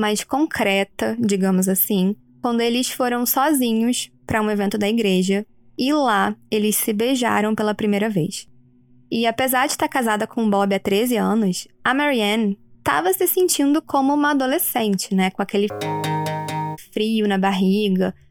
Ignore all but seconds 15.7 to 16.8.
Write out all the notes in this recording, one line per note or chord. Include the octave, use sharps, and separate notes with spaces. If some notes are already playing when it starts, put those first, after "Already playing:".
Already playing: G#2 C#5
D#3
D#3
D#3
D#3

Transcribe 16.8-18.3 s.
frio na barriga.